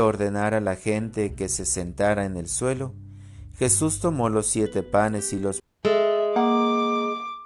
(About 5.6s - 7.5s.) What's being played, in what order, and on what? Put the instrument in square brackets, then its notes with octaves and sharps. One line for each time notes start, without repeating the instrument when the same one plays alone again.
[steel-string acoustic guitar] G#3 [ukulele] A4 [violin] E5
[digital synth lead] A#3 [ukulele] F#5 [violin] D6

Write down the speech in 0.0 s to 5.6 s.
ordenar a la gente que se sentara en el suelo, Jesús tomó los siete panes y los